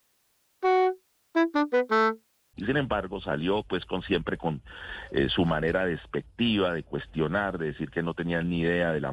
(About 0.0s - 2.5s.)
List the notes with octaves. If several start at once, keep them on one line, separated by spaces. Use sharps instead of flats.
F#4
E4
D4
B3
A3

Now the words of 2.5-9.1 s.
Y sin embargo salió pues con siempre con eh, su manera despectiva de cuestionar, de decir que no tenía ni idea de la